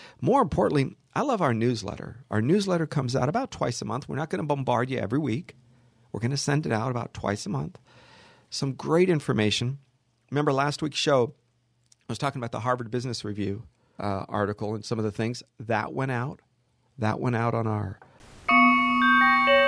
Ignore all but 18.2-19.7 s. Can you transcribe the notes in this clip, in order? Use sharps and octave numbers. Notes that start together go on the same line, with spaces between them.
B3 F5 C#6 D#6 C#7
G6
G5 A#6
C#5 A#6 E7 F#7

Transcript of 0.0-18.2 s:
More importantly, I love our newsletter. Our newsletter comes out about twice a month. We're not going to bombard you every week. We're going to send it out about twice a month. Some great information. Remember last week's show, I was talking about the Harvard Business Review uh, article and some of the things that went out. That went out on our